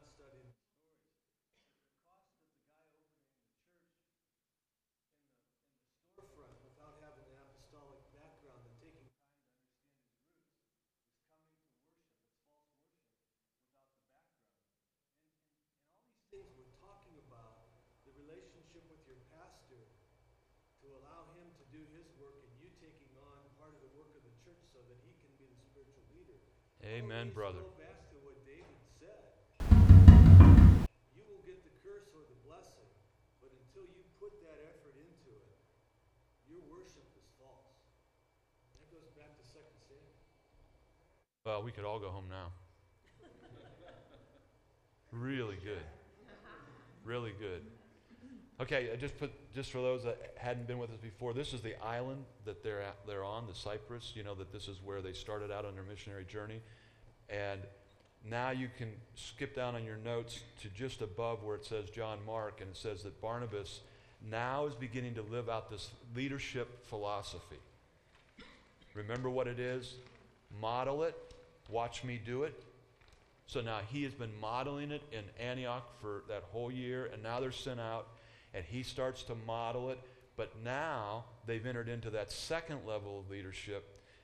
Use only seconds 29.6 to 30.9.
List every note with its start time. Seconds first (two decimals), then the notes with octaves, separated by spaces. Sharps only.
29.71 F#2
29.89 F#2
30.08 E2
30.26 F#2
30.40 E2
30.44 F#2
30.57 F#2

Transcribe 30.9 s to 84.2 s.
You will get the curse or the blessing, but until you put that effort into it, your worship is false. That goes back to Second Samuel. Well, we could all go home now. really good. Really good. Okay, just put just for those that hadn't been with us before, this is the island that they're at, they're on, the Cyprus. You know that this is where they started out on their missionary journey, and now you can skip down on your notes to just above where it says John Mark, and it says that Barnabas now is beginning to live out this leadership philosophy. Remember what it is? Model it. Watch me do it. So now he has been modeling it in Antioch for that whole year, and now they're sent out, and he starts to model it. But now they've entered into that second level of leadership,